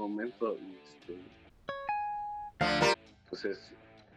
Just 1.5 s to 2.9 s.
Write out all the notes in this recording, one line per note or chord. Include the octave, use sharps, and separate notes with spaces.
C#5
G#5
D2 D3 F3 F5
G3 F4 A#4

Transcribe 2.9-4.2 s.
pues es,